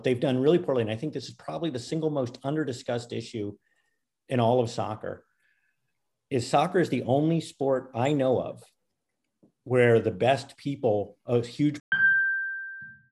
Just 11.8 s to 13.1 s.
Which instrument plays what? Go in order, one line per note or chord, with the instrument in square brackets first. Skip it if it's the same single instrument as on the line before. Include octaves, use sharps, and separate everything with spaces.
[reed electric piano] G6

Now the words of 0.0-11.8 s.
they've done really poorly, and I think this is probably the single most under discussed issue in all of soccer, is soccer is the only sport I know of where the best people, a huge